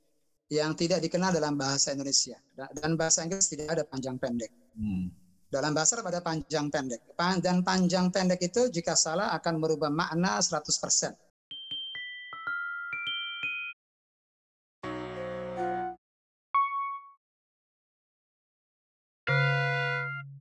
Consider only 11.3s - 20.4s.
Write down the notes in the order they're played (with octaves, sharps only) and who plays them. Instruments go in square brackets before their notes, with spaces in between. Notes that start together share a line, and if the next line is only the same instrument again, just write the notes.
[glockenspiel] G7
G7
B6
E6
F6
D7
G7
D#7
[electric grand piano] B1 F#3 C#6 [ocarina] D#4
[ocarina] C5
[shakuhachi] F4 [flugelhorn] F#5
[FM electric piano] C#6
[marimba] C#3 [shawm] B4 [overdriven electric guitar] F5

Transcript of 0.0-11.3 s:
yang tidak dikenal dalam bahasa Indonesia dan bahasa Inggris tidak ada panjang pendek. Hmm. Dalam bahasa Arab ada panjang pendek. Dan panjang pendek itu jika salah akan merubah makna 100%.